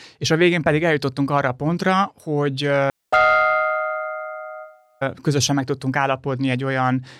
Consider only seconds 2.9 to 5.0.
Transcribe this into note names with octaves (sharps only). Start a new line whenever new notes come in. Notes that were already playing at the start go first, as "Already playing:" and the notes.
D#5 F#5 D#6 F6 C7